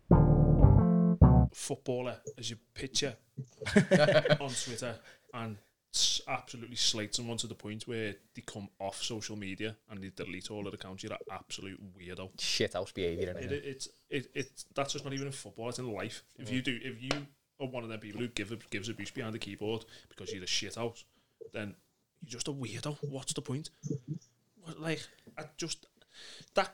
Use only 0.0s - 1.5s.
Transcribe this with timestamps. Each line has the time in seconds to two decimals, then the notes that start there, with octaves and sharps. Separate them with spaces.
0.11 D#1 D3 F3
0.62 G1 C2 G2 G3
0.78 F3 A3
1.21 C#2 B2 F3 F#3